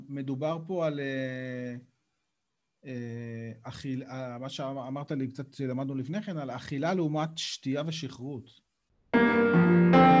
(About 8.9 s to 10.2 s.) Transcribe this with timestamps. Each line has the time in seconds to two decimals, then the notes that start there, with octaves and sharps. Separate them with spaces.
9.14 G2 A#3
9.53 F3
9.93 D3 C4